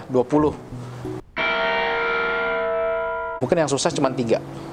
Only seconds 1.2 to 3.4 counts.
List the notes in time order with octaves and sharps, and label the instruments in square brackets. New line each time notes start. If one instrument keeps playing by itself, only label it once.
[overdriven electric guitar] E4 A#4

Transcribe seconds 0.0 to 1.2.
20.